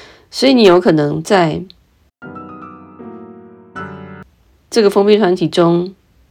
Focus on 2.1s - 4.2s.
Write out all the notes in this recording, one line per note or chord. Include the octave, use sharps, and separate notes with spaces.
F#2 D#3 G3 B3 F6
E6
D#6
D6 E6
A2 F#3 A#3
F#2 D3 G3 E6 F#6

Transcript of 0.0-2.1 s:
所以你有可能在